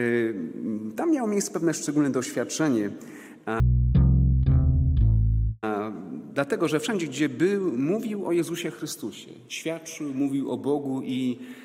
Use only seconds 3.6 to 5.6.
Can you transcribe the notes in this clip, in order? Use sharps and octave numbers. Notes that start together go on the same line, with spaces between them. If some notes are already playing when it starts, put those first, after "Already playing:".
Already playing: B1 B2
C2 C3 F3
E1 D2 C3
A1 A2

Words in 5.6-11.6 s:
dlatego że wszędzie, gdzie był, mówił o Jezusie Chrystusie, świadczył, mówił o Bogu i